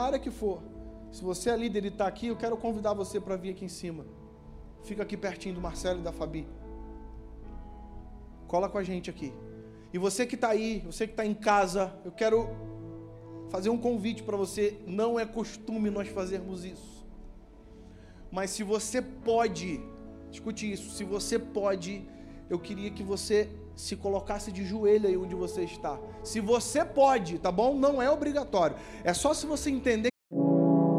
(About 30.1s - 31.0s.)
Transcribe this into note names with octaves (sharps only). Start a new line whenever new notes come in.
C#3 E3 G3 C#4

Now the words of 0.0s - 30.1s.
a área que for. Se você é líder e está aqui, eu quero convidar você para vir aqui em cima. Fica aqui pertinho do Marcelo e da Fabi. Cola com a gente aqui. E você que está aí, você que está em casa, eu quero fazer um convite para você. Não é costume nós fazermos isso. Mas se você pode, escute isso, se você pode, eu queria que você se colocasse de joelho aí onde você está. Se você pode, tá bom? Não é obrigatório. É só se você entender